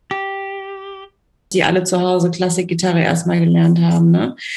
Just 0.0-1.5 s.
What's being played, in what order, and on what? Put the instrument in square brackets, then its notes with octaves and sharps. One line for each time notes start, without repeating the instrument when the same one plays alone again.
[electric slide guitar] G4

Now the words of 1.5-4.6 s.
die alle zu Hause Klassikgitarre erstmal gelernt haben, ne?